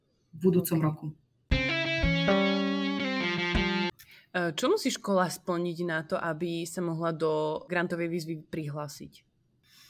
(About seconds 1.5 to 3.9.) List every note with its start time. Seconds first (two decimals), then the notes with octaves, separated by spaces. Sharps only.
1.51 C#3 C4
1.69 E4
1.86 E4
2.03 E3 C#4
2.28 G3
3.00 C#4
3.04 C4
3.20 F3
3.38 F3
3.55 F3 G3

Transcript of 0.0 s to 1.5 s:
V budúcom okay. roku.